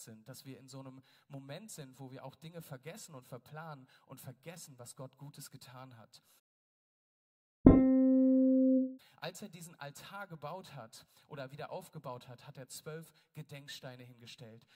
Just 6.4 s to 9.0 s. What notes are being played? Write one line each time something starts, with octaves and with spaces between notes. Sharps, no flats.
C4